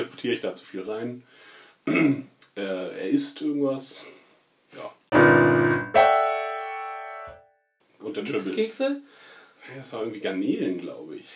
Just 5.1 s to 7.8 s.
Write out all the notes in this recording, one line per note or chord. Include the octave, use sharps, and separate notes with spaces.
G1 A#2 C#4 D#4 D5
A4 C#5 D5 E5 F#5 G5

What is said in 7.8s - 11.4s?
und der Tribbles. Kekse? Es war irgendwie Garnelen, glaube ich.